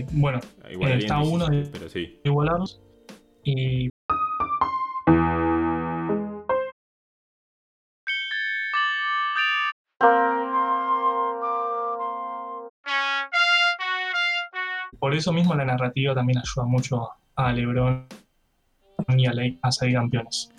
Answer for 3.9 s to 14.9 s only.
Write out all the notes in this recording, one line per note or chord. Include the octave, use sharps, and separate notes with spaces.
D#6
D6
C6
E2
G#3
C5
G6 C#7 G7
G#6 A6
D6 A6 F#7
D#6 G6 A6 D7 F7
A#3 C4 A#4
C6
D6
C6
C#4
F5
F#4
F5
F#4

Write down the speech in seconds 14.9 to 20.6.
por eso mismo la narrativa también ayuda mucho a LeBron y a Lakers a ser campeones.